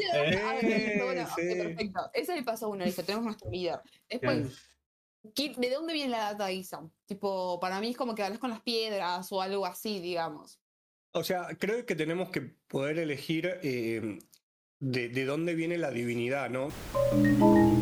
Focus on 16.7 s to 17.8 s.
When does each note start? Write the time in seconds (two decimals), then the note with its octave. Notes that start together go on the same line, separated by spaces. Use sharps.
16.94 B2 C#5 D5 C6
17.12 B2 G#3 D4
17.25 C#4 A#6
17.39 G#3 E4 G#4 D#5 A5 B5
17.52 E2 A#2 E4 G#5 A#6
17.68 B2 D#4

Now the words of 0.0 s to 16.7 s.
Ese- Eh, bueno, sí. perfecto. Ese es el paso uno, listo. Tenemos nuestro líder. Después, ¿qué- ¿de dónde viene la data Isa? Tipo, para mí es como que hablas con las piedras o algo así, digamos. O sea, creo que tenemos que poder elegir eh, de, de dónde viene la divinidad, ¿no?